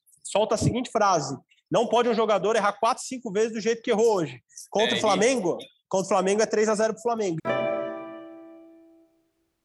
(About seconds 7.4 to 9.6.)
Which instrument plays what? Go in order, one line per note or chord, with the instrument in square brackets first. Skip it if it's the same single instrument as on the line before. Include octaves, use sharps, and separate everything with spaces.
[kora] E4 G4 D5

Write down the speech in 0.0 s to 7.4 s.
solta a seguinte frase, não pode um jogador errar quatro, cinco vezes do jeito que errou hoje. Contra é, o Flamengo, contra o Flamengo é 3 a 0 para o Flamengo.